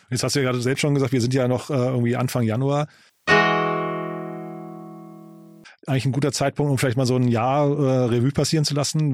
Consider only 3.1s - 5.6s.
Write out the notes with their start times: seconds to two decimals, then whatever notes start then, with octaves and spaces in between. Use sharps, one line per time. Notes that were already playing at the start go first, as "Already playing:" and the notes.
3.27 E3 G#3 F#4 D#5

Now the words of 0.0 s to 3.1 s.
Jetzt hast du ja gerade selbst schon gesagt, wir sind ja noch äh, irgendwie Anfang Januar